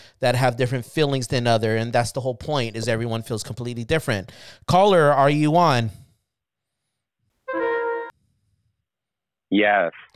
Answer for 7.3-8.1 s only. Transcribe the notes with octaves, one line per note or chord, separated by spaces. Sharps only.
C5
E4
A#4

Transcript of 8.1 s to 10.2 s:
Yes.